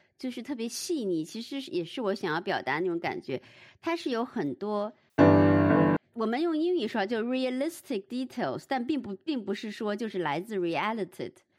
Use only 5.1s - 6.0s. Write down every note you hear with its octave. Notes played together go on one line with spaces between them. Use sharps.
G1 G2 E3 D4
G1 E3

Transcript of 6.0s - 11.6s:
我们用英语说就 realistic details，但并不并不是说就是来自 reality。